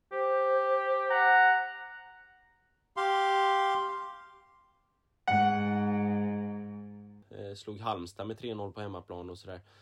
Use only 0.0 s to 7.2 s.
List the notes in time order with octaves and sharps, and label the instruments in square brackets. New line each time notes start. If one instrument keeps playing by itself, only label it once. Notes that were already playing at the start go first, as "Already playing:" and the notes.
[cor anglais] G4 [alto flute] C5
[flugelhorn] F#5 [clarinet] A#5
[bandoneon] G4 F5 C6
[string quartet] G#2 [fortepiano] F#5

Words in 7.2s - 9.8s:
Eh, slog Halmstad med 3-0 på hemmaplan och sådär.